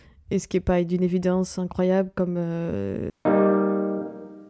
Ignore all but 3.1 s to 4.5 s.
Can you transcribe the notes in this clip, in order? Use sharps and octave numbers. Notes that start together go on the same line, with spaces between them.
G3 A#3 D#4